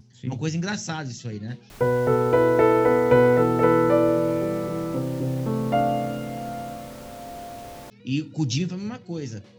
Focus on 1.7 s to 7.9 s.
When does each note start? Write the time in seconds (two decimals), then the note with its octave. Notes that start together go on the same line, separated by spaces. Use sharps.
1.80 B2 B4
2.07 B2 A4
2.33 E4 B4
2.58 E4 A4
2.85 B3 B4
3.11 B2 B4
3.37 E3 A4
3.59 A4
3.63 E3 B4
3.89 E3 D5
4.16 E3
4.42 G3
4.68 E3
4.94 C3
5.20 C3
5.46 A3
5.72 D4 F5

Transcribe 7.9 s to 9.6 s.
E com o Jimmy foi a mesma coisa.